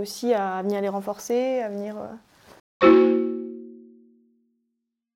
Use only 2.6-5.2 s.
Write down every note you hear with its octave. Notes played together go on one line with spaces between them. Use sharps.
A#3 E4 F#4 C5 C#6